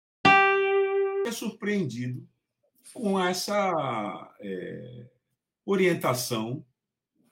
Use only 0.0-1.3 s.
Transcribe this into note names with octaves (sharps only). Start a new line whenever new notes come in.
G4